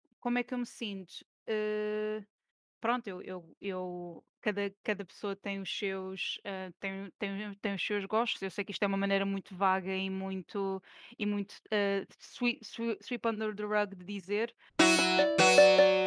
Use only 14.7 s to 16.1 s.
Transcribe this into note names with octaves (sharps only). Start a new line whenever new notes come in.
F#3 E4 F#4
E4
D5
F#3 F#4 B4
D5
D5